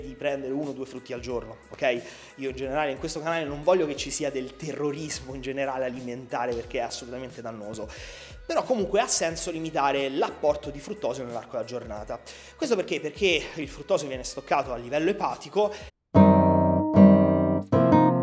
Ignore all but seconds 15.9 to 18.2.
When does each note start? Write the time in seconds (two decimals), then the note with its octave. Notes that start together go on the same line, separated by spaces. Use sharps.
16.14 F#2 D#3 G3 C4 D#4
16.94 F#2 D#3 G3 C4
17.72 C3 F3 A#3 E4
17.92 D#4